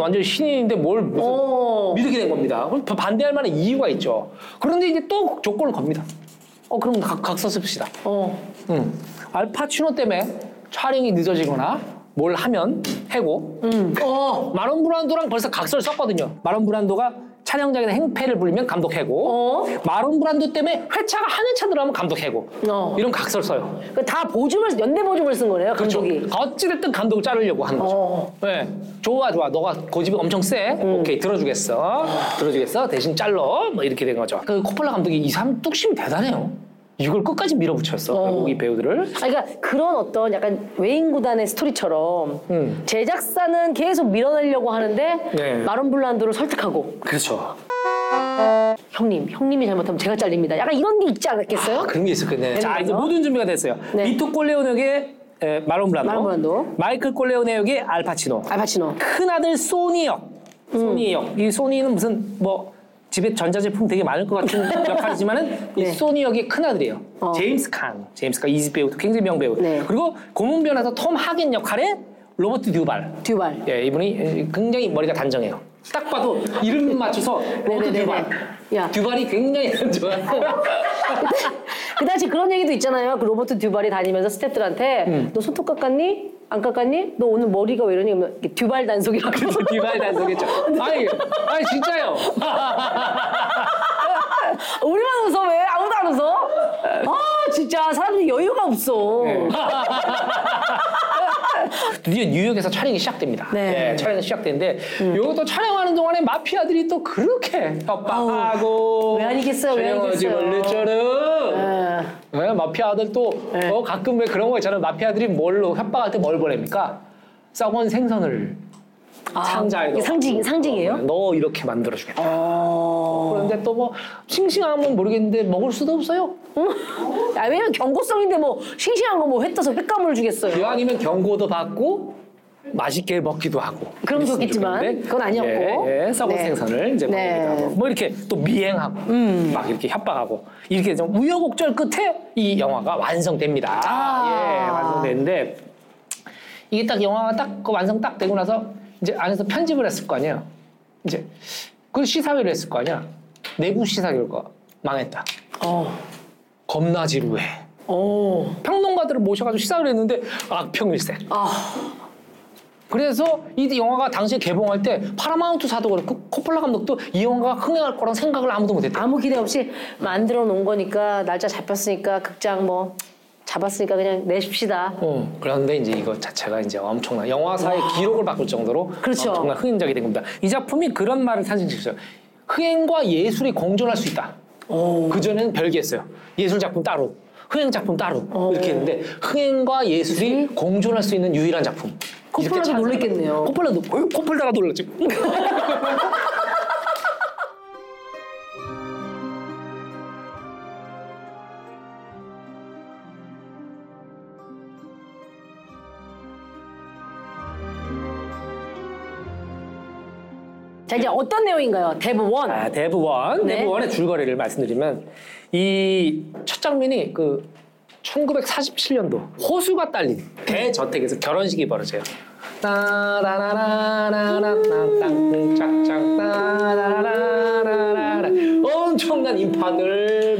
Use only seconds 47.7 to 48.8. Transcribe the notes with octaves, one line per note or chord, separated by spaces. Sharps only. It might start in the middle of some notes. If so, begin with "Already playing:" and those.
Already playing: B4
F#4
C4
A3